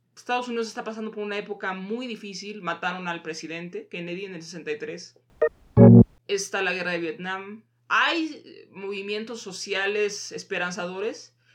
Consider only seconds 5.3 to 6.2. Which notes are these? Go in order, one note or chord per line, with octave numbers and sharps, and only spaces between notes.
A#4 D#5
A#2 F#3 A#3 G#4 C#5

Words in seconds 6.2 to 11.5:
Está la guerra de Vietnam. Hay eh, movimientos sociales esperanzadores.